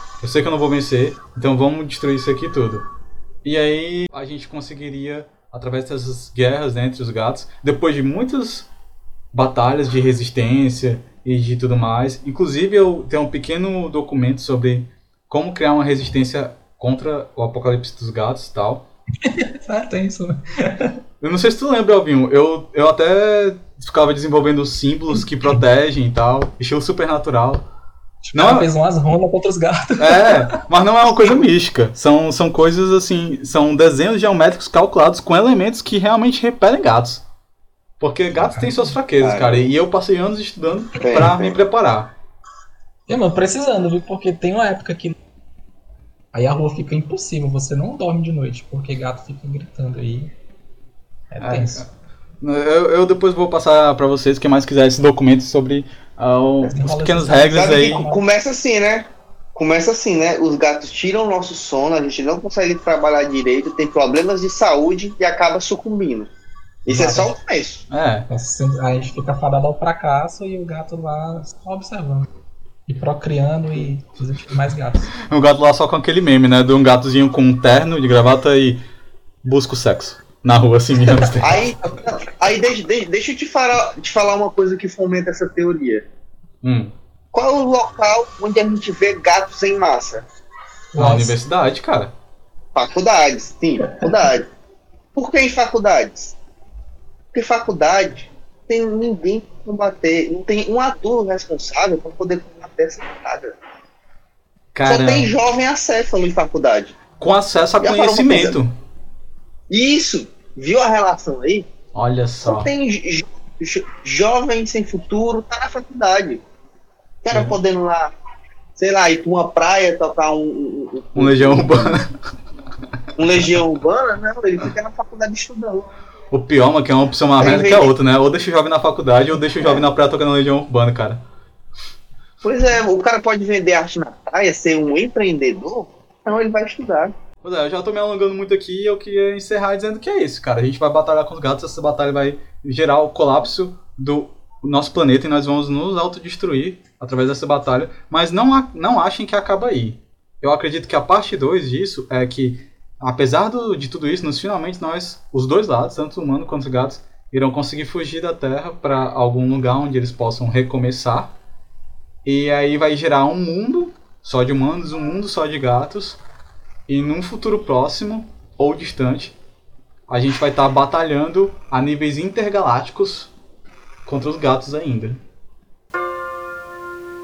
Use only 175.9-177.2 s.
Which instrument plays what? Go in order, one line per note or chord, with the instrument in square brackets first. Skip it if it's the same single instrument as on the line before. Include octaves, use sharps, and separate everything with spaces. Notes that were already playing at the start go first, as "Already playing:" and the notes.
[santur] F4 C5 D5